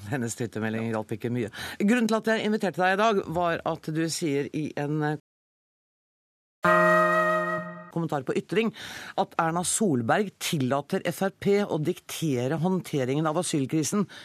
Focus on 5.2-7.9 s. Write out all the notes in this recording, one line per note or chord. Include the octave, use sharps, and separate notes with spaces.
F3 D#5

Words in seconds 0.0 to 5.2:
Hennes twittermelding hjalp ikke mye. Grunnen til at jeg inviterte deg i dag, var at du sier i en eh,